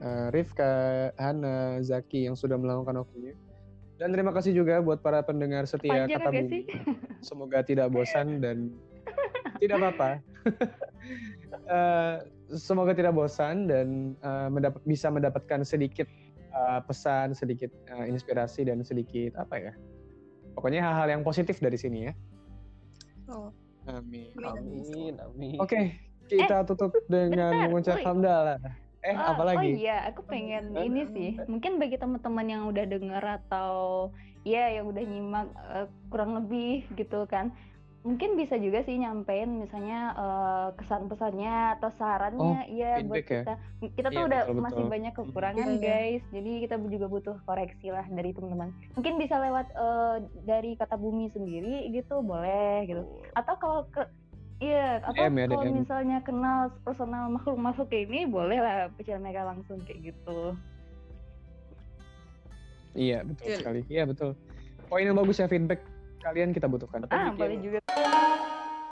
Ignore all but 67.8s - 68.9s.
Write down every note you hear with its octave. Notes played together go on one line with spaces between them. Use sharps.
F#4
D4
G#4
D#4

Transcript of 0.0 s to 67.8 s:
eh, Rifka Hana Zaki yang sudah meluangkan waktunya. Dan terima kasih juga buat para pendengar setia panjang kata bumi. sih? Semoga tidak bosan dan tidak apa-apa Eh, semoga tidak bosan dan eh, mendapat bisa mendapatkan sedikit eh, pesan sedikit eh, inspirasi dan sedikit apa ya pokoknya hal-hal yang positif dari sini ya Oh, amin Amin, amin. oke kita tutup dengan bentar, mengucap hamdalah eh Oh, apa lagi Oh iya, aku pengen Hah? ini sih. Mungkin bagi teman-teman yang udah denger atau ya yang udah nyimak eh, kurang lebih gitu kan. Mungkin bisa juga sih nyampein misalnya eh, kesan-pesannya atau sarannya ya buat feedback ya? kita. Kita tuh Iya, udah betul-betul. masih banyak kekurangan Iya, iya. guys. Jadi kita juga butuh koreksi lah dari teman-teman. Mungkin bisa lewat eh, dari kata bumi sendiri gitu boleh gitu. Atau kalau ke Iya, atau DM ya, kalau DM. misalnya kenal personal makhluk-makhluk kayak ini, boleh lah pecel mereka langsung kayak gitu. iya betul Betul. sekali iya betul poin yang bagus ya feedback kalian kita butuhkan. Ah, bikin- boleh juga